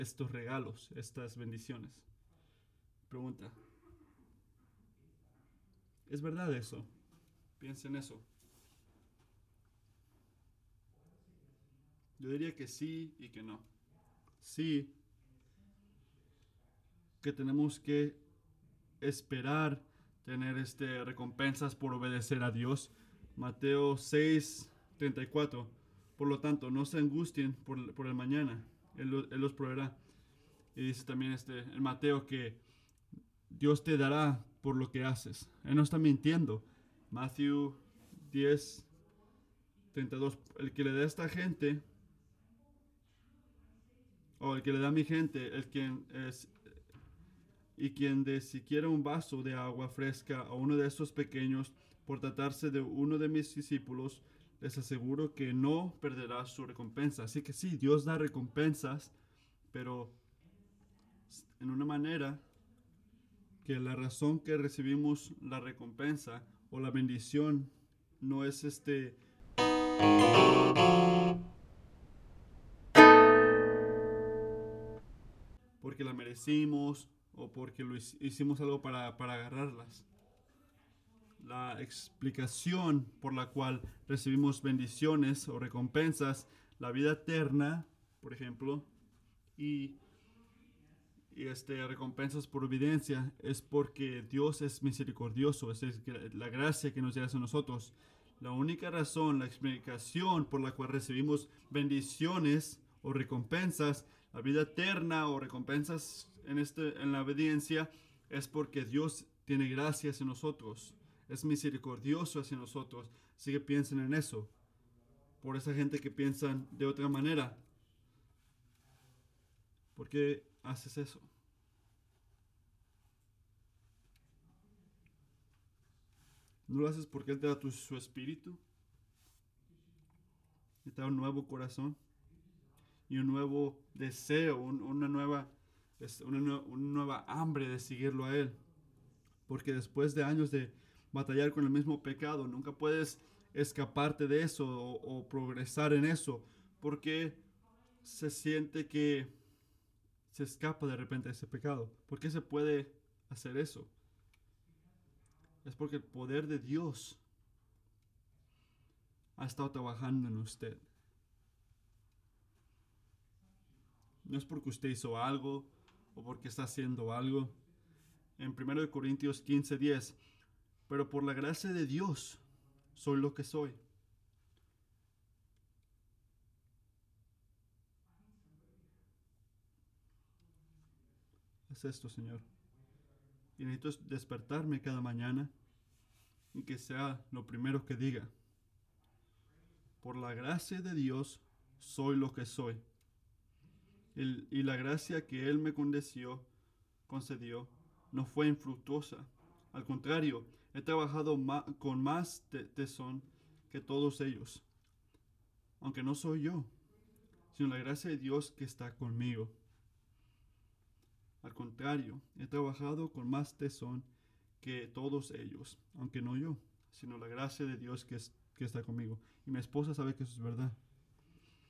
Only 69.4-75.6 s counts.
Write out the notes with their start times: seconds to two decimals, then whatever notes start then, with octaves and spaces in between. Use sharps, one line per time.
69.58 B3 D#4
70.00 G#2 D#3
70.19 A#2 B3 C6
70.34 C3 D#3 F#3 G3 A3
70.76 D3 F3 F#3
72.95 A#2 A3 B3 D#4 A4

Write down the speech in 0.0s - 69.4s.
estos regalos, estas bendiciones. Pregunta, ¿es verdad eso? Piensa en eso. Yo diría que sí y que no. Sí, que tenemos que esperar tener este, recompensas por obedecer a Dios. Mateo 6, 34. Por lo tanto, no se angustien por, por el mañana. Él, Él los proveerá. Y dice también este, en Mateo que Dios te dará por lo que haces. Él no está mintiendo. Matthew 10, 32. El que le da a esta gente, o el que le da a mi gente, el quien es y quien de siquiera un vaso de agua fresca a uno de estos pequeños, por tratarse de uno de mis discípulos, les aseguro que no perderá su recompensa. Así que sí, Dios da recompensas, pero en una manera que la razón que recibimos la recompensa o la bendición no es este